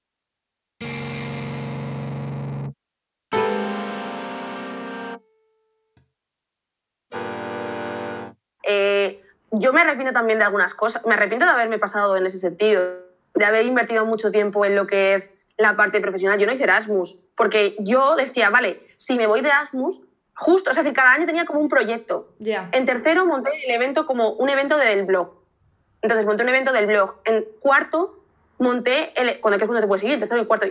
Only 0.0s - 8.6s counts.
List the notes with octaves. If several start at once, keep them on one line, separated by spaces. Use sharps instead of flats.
C#2 A#3
G3 G#3 A#3 C4 G4 A4 B4
G2 A#2 D3 B3 A#4 D5